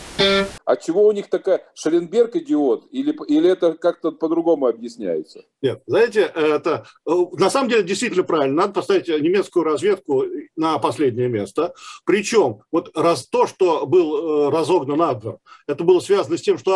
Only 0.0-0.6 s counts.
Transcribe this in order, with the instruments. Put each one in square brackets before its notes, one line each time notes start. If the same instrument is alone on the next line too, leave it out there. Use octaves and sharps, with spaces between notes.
[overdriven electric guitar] G3